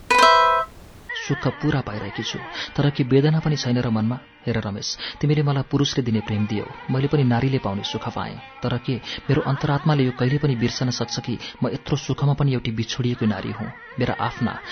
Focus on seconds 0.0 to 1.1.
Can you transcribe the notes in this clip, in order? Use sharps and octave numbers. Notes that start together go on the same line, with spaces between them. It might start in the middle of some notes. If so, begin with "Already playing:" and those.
B4 C5 E5 B5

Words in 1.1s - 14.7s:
सुख पूरा पाइरहेकी छु तर के वेदना पनि छैन र मनमा। हेर रमेश तिमीले मलाई पुरुषले दिने प्रेम दियौ। मैले पनि नारीले पाउने सुख पाएँ। तर के मेरो अन्तरात्माले यो कहिले पनि बिर्सन सक्छ कि? म यत्रो सुखमा पनि एउटी बिछोडिएको नारी हुँ। मेरा आफ्ना